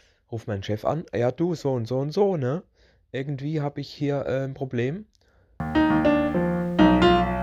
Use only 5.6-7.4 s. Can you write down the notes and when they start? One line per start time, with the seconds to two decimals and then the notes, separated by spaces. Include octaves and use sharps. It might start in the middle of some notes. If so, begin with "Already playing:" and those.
Already playing: D#2
5.75 D#4
5.90 D#2
6.05 D4
6.34 F3
6.79 B1 D#4
7.02 F4